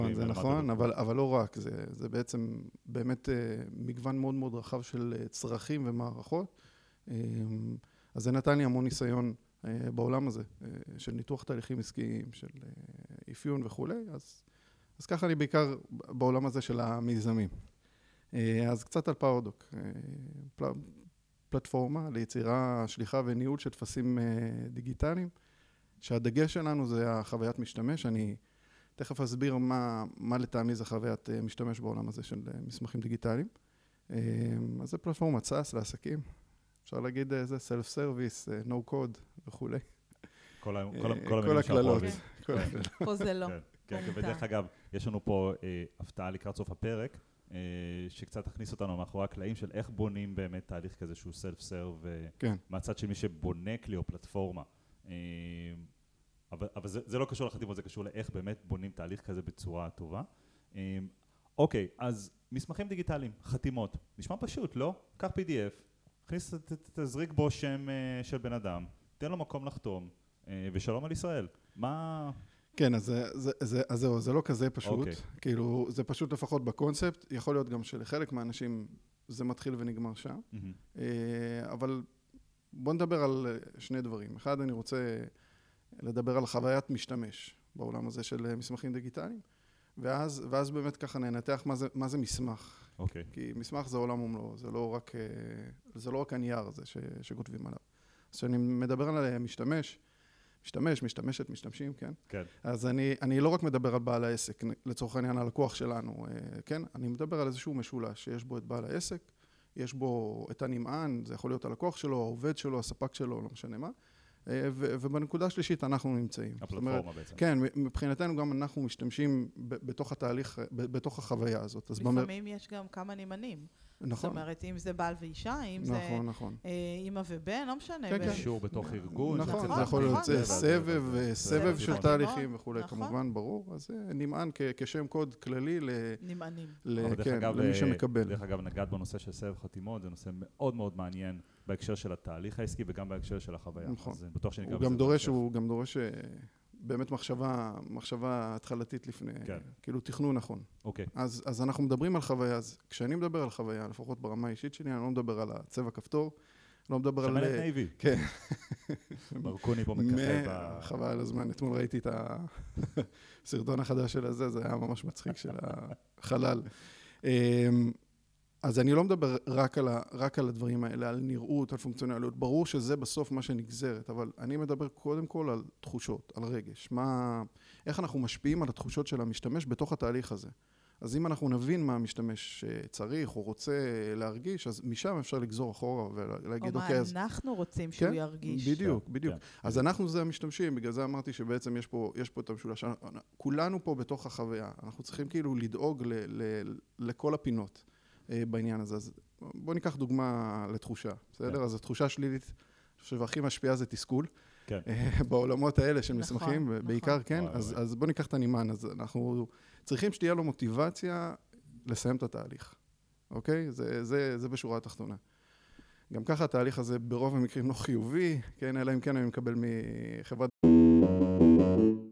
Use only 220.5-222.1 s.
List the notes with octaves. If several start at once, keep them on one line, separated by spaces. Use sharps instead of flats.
E2
F#2
F#2
E2
F#2
A2